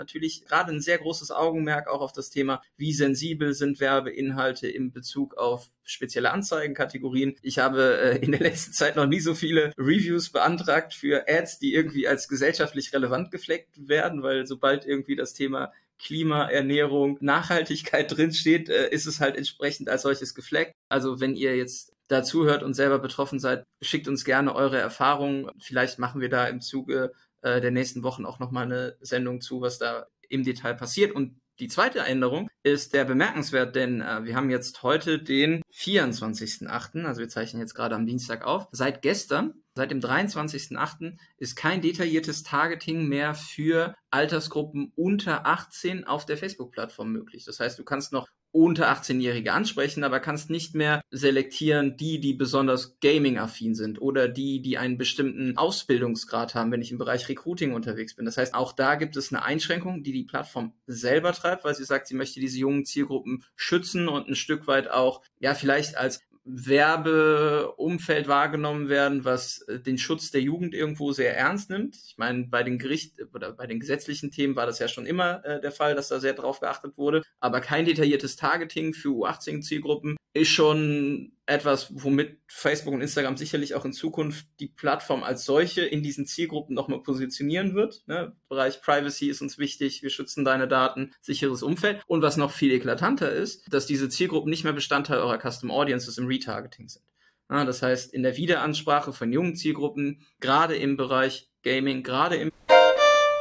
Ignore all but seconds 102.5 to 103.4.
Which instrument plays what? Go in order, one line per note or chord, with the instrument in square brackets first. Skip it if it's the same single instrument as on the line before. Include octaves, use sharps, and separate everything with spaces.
[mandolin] D#4 A#4 F5 [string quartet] C5
[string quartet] D5